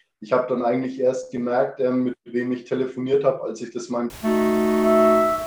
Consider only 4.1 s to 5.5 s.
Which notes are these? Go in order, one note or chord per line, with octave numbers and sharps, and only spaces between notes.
A3 D#4 F#4
E5